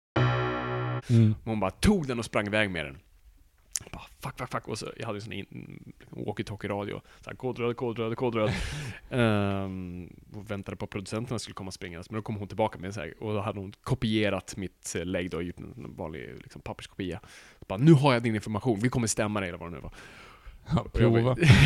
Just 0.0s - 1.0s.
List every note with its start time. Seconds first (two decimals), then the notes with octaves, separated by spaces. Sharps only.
0.16 B1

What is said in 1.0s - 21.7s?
Mm. Men hon bara tog den och sprang iväg med den. Jag Bara, fuck, fuck, fuck. Och så, jag hade ju sån in- walkie-talkie-radio. Såhär, kodröd, kodröd, kodröd. Ehm, och väntade på att producenterna skulle komma springandes. Men då kom hon tillbaka med så här, och då hade hon kopierat mitt eh, lägg då, och gjort en vanlig liksom, papperskopia. Så bara, nu har jag din information, vi kommer stämma dig eller vad det nu var. Ja, prova.